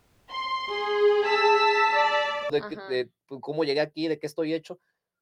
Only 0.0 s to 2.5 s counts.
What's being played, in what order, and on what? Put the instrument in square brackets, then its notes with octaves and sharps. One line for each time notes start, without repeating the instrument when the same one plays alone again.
[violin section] C6
[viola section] G#4
[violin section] A5 E6 B6
[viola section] D5